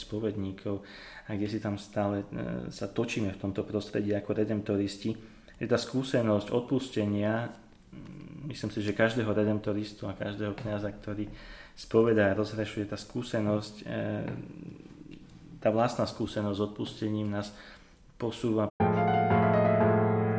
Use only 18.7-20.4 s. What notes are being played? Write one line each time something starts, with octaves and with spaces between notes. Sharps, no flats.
A2 F3 G#3 G5
F5
F#5
F5
A2 F3 G#3 F5
E5
D#5
E5
A2 F3 G#3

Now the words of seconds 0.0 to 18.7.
spovedníkov a kde si tam stále e, sa točíme v tomto prostredí ako redemptoristi, je tá skúsenosť odpustenia, myslím si, že každého redemptoristu a každého kniaza, ktorý spovedá a rozhrešuje tá skúsenosť, e, tá vlastná skúsenosť s odpustením nás posúva